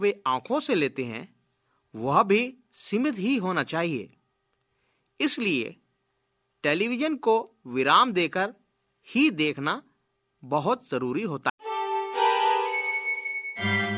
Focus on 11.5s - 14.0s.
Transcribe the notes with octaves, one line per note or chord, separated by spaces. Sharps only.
G4 A4
G4 G#4 A#4 B4 G5 A5
C#7
G#2 G3 F5 G6 B6 C7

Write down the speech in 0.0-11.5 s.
वे आँखों से लेते हैं, वह भी सीमित ही होना चाहिए। इसलिए टेलीविज़न को विराम देकर ही देखना बहुत ज़रूरी होता